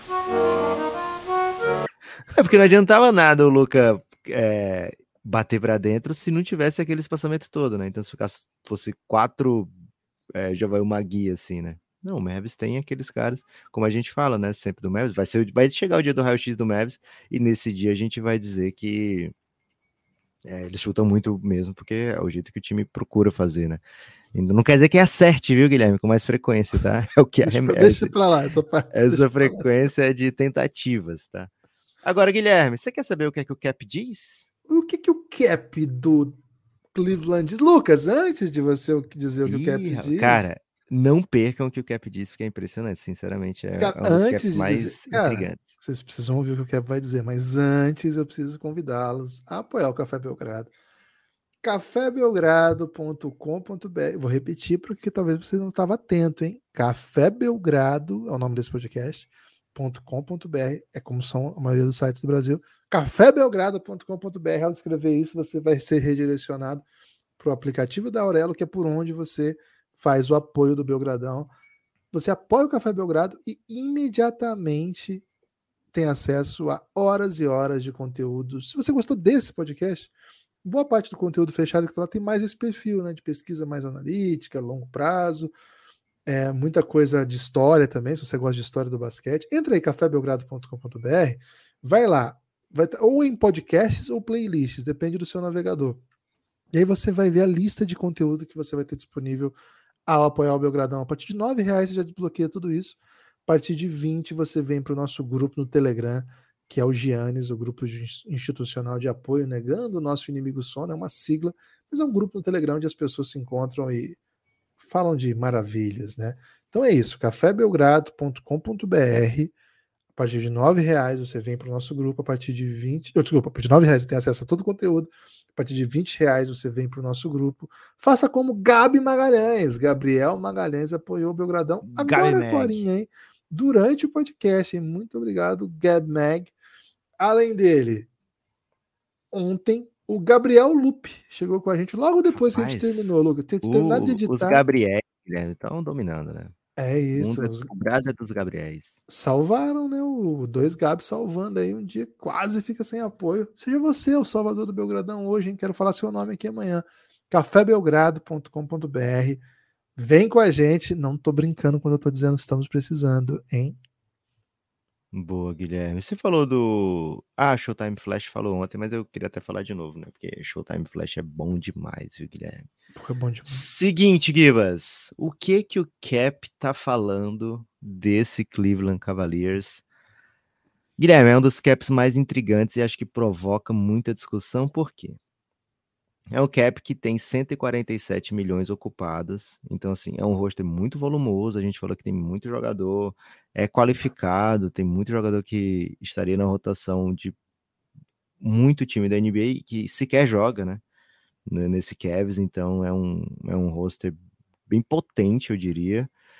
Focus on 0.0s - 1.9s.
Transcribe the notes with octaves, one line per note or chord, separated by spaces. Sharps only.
F#4
F#2 D#3 A#3 F#4
F4
B3
D4
D4
D#4
F4
F#4
D2 D3 F#3 A#4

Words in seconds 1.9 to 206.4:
É porque não adiantava nada o Luca é, bater para dentro se não tivesse aquele espaçamento todo, né? Então, se ficasse, fosse quatro, é, já vai uma guia assim, né? Não, o Mavis tem aqueles caras, como a gente fala, né? Sempre do Mavis. Vai, ser, vai chegar o dia do raio-x do Mavis e nesse dia a gente vai dizer que é, eles chutam muito mesmo, porque é o jeito que o time procura fazer, né? Não quer dizer que acerte, viu, Guilherme? Com mais frequência, tá? É o que deixa, arremessa. Deixa pra lá, essa parte. Essa frequência é de tentativas, tá? Agora, Guilherme, você quer saber o que é que o Cap diz? O que, que o Cap do Cleveland diz? Lucas, antes de você dizer o que Ih, o Cap diz. Cara, não percam o que o Cap diz, porque é impressionante, sinceramente. É cara, um antes de mais dizer, cara, Vocês precisam ouvir o que o Cap vai dizer, mas antes eu preciso convidá-los a apoiar o Café Belgrado. cafébelgrado.com.br Vou repetir porque talvez você não estava atento, hein? Café Belgrado é o nome desse podcast. .com.br é como são a maioria dos sites do Brasil. cafébelgrado.com.br ao escrever isso, você vai ser redirecionado para o aplicativo da Aurelo, que é por onde você faz o apoio do Belgradão. Você apoia o Café Belgrado e imediatamente tem acesso a horas e horas de conteúdo. Se você gostou desse podcast, boa parte do conteúdo fechado que está lá tem mais esse perfil, né, de pesquisa mais analítica, longo prazo, é, muita coisa de história também, se você gosta de história do basquete. Entra aí, cafébelgrado.com.br, vai lá, vai, ou em podcasts ou playlists, depende do seu navegador. E aí você vai ver a lista de conteúdo que você vai ter disponível ao apoiar o Belgradão. A partir de R$ reais você já desbloqueia tudo isso. A partir de 20 você vem para o nosso grupo no Telegram, que é o Giannis, o grupo institucional de apoio, negando o nosso inimigo sono, é uma sigla, mas é um grupo no Telegram onde as pessoas se encontram e falam de maravilhas, né? Então é isso, cafébelgrado.com.br. A partir de R$ reais você vem para o nosso grupo, a partir de 20, oh, desculpa, a partir de R$ reais você tem acesso a todo o conteúdo partir de 20 reais você vem para o nosso grupo. Faça como Gabi Magalhães. Gabriel Magalhães apoiou o Belgradão agora, agora, hein? Durante o podcast. Hein? Muito obrigado, Gab Mag. Além dele, ontem o Gabriel Lupe chegou com a gente logo depois Rapaz, que a gente terminou, Lucas. Tem que terminar de editar. Os Gabriel, estão dominando, né? É isso. Um o Brasil é dos Gabriéis. Salvaram, né? O dois Gabs salvando aí um dia, quase fica sem apoio. Seja você o salvador do Belgradão hoje, hein? Quero falar seu nome aqui amanhã. cafébelgrado.com.br. Vem com a gente. Não tô brincando quando eu tô dizendo que estamos precisando, hein? Boa, Guilherme. Você falou do. Ah, Showtime Flash falou ontem, mas eu queria até falar de novo, né? Porque Showtime Flash é bom demais, viu, Guilherme? é bom demais. Seguinte, Gibas. O que que o Cap tá falando desse Cleveland Cavaliers? Guilherme, é um dos caps mais intrigantes e acho que provoca muita discussão, por quê? É um cap que tem 147 milhões ocupados, então assim, é um roster muito volumoso, a gente falou que tem muito jogador, é qualificado, tem muito jogador que estaria na rotação de muito time da NBA que sequer joga, né? Nesse Cavs, então é um, é um roster bem potente, eu diria.